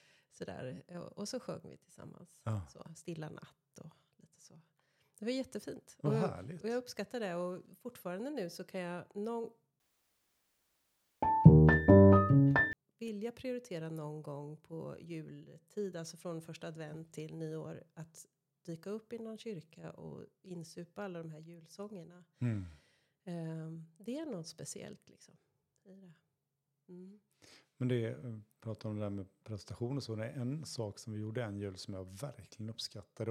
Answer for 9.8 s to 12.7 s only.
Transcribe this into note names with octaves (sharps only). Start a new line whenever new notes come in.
A5
D#2
A6
G2
D#6
C#3
A6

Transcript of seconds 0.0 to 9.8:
sådär. Och, så sjöng vi tillsammans. Ja. Så, Stilla natt och lite så. Det var jättefint. Och, jag, härligt. och jag uppskattar det. Och fortfarande nu så kan jag någon,